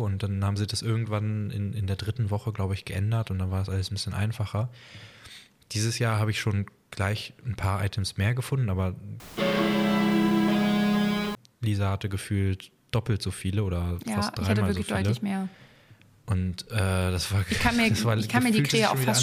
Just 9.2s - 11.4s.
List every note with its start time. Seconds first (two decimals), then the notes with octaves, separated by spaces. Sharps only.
9.39 F3 G#3 A4 C#5
9.59 E4
10.48 G#4 D#5